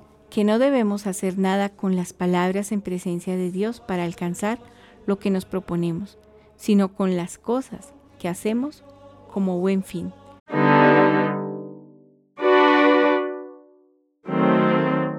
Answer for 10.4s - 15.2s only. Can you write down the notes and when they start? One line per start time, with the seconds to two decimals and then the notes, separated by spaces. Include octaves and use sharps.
10.52 D3 G3 B3 D#4
12.41 D4 F#4 B4 D5
14.29 D#3 F#3 A3 C4